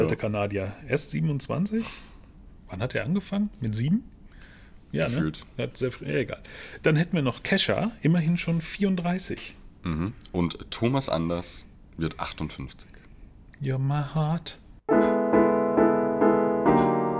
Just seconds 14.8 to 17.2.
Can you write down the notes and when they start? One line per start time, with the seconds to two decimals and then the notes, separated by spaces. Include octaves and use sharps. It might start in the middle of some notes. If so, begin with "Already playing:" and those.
14.89 G#3 B3 E4 A4
15.33 G#3 B3 E4 A4
15.77 G#3 B3 E4 A4
16.21 G#3 B3 E4 A4
16.65 D3 F#3 A#3 D#4 G4